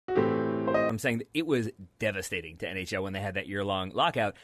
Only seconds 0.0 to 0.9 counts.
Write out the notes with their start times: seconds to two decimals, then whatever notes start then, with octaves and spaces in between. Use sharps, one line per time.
0.08 F#4
0.15 A2 E3 A3 C4 G4
0.68 C5
0.74 D#5